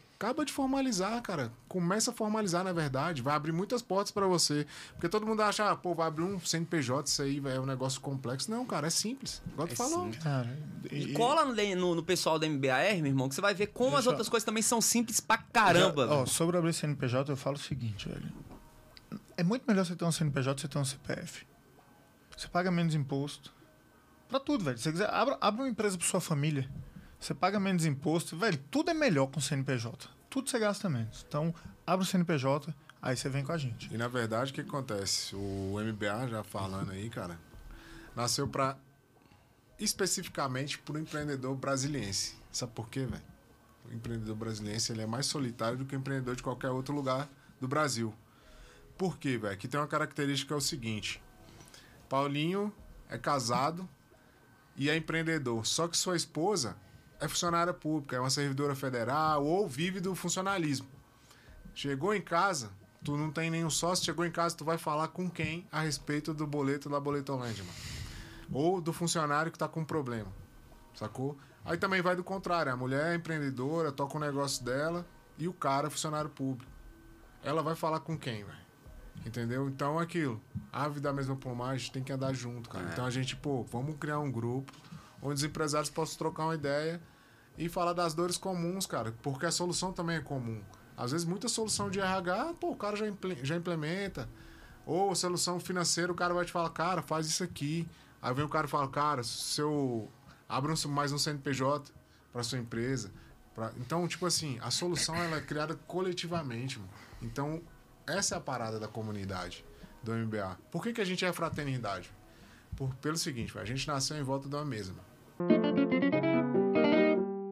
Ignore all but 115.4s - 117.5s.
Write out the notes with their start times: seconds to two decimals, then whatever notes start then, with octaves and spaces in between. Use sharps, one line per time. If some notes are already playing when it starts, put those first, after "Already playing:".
Already playing: F3
115.50 A3 D#4
115.64 D4
115.71 F3
115.77 C#4
115.91 F#3 C4
116.02 C#4
116.12 C#3 D#4
116.23 E4
116.33 B3
116.54 G3
116.75 A#3 D#4
116.84 D4
116.92 G3 D#4
117.17 G3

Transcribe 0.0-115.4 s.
acaba de formalizar, cara. Começa a formalizar, na verdade. Vai abrir muitas portas pra você. Porque todo mundo acha, ah, pô, vai abrir um CNPJ, isso aí véio, é um negócio complexo. Não, cara, é simples. Igual tu É falou. simples. Cara, E, cola no, no- no pessoal da MBAR, meu irmão, que você vai ver como as Deixa eu- outras coisas também são simples pra caramba. Já- ó, sobre abrir CNPJ, eu falo o seguinte, velho. É muito melhor você ter um CNPJ do que você ter um CPF. Você paga menos imposto. Pra tudo, velho. Se você quiser, abra, abra uma empresa pra sua família. Você paga menos imposto. Velho, tudo é melhor com CNPJ. Tudo você gasta menos. Então, abra o CNPJ, aí você vem com a gente. E na verdade, o que acontece? O MBA, já falando aí, cara, nasceu para especificamente para o empreendedor brasiliense. Sabe por quê, velho? O empreendedor brasiliense ele é mais solitário do que o empreendedor de qualquer outro lugar do Brasil. Por quê, velho? Que tem uma característica é o seguinte: Paulinho é casado e é empreendedor, só que sua esposa é funcionária pública, é uma servidora federal ou vive do funcionalismo. Chegou em casa, tu não tem nenhum sócio, chegou em casa, tu vai falar com quem a respeito do boleto da Boletolândia, mano. Ou do funcionário que tá com problema. Sacou? Aí também vai do contrário, a mulher é empreendedora, toca o negócio dela e o cara é funcionário público. Ela vai falar com quem, velho? Entendeu? Então é aquilo. Ave da mesma plumagem tem que andar junto, cara. Então a gente, pô, vamos criar um grupo onde os empresários possam trocar uma ideia e falar das dores comuns, cara. Porque a solução também é comum. Às vezes, muita solução de RH, pô, o cara já, imple- já implementa. Ou solução financeira, o cara vai te falar, cara, faz isso aqui. Aí vem o cara e fala, cara, seu. Abra mais um CNPJ para sua empresa. Pra- Então, tipo assim, a solução ela é criada coletivamente, mano. Então, essa é a parada da comunidade do MBA. Por que, que a gente é fraternidade? Por, pelo seguinte, velho, a gente nasceu em volta de uma mesa.